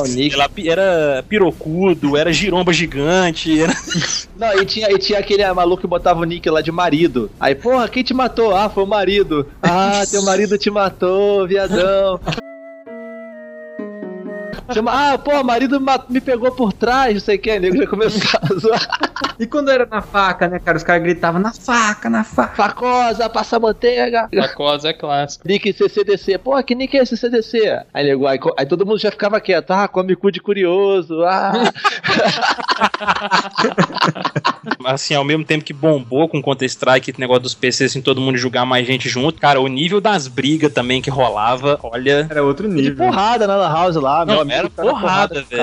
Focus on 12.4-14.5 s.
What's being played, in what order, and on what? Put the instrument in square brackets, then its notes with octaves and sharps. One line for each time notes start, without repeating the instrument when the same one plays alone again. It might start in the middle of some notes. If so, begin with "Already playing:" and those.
Already playing: [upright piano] C#4 [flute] E5
[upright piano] A#3 [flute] E5
[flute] D#5
[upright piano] G#3
F#3
[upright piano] G#3 [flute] D#5